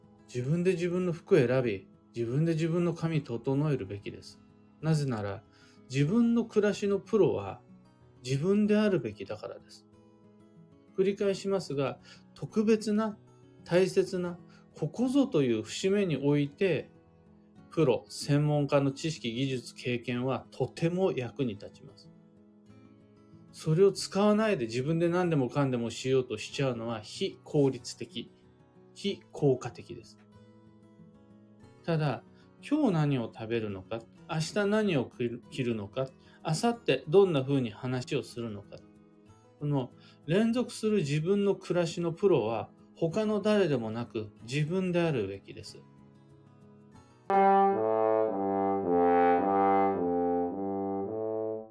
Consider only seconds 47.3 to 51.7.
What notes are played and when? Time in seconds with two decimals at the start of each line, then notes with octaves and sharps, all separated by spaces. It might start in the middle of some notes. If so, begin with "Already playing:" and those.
Already playing: G3
47.73 A2
48.28 G2
48.83 F2
49.39 G2
49.94 F2
50.50 G2
51.04 A2